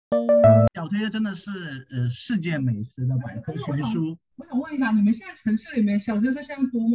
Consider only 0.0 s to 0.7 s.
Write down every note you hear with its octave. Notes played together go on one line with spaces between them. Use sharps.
A#3 D5
D5
A2 E5